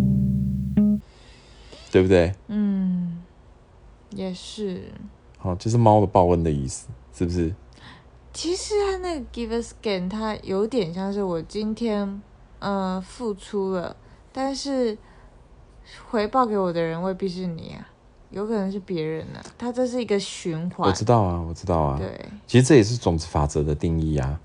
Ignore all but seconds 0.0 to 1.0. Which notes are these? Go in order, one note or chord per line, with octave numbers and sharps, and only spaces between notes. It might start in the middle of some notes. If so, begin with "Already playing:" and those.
Already playing: D2 C3 G3
G#3